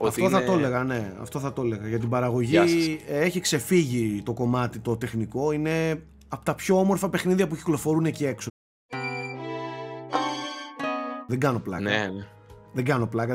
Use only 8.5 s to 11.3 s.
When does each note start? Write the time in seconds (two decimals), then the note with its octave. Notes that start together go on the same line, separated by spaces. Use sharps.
8.93 C3 B3 D7
9.37 E4 A4
10.13 C4 D4 D#4 F#4 C#6 G6
10.79 B3 C#4 D#5